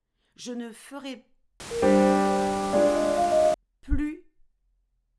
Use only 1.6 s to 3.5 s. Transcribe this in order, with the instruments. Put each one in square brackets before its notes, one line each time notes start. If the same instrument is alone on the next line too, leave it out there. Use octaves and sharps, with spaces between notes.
[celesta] A#4
[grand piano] G3 D4 G4 [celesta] C5
[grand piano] G#3 D4 F4 G#4 [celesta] D5
[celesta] D#5
F5
D#5